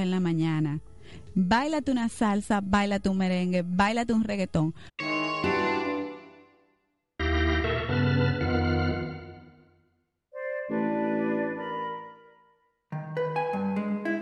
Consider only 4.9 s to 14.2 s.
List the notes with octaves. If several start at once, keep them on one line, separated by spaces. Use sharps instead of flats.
D#3 E3 G#3 C#5 C6
G2 E3 D4 E4 F#4 G4
D#2 E4 G4 F5 G6 A#6
A#2 A4 A#4 E5 C#6
G2 C#3 B3 B4 A5 F6
F2 D#3 B3 F4 F#5 F6
C5 D5
A1 D4 B4 D5
A#4 B5
D#3
B4
G#5
G2
G#3
E4